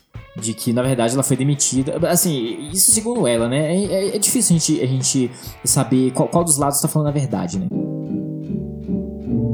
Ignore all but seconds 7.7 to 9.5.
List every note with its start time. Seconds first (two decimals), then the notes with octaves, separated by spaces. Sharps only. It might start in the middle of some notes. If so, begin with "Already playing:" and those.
7.71 D#3 G3 C4 D#4
8.09 D#3 G3 C4 D#4
8.49 D2 D3 G3
8.88 D2 D3 G3
9.27 C2 A#2 A3 D4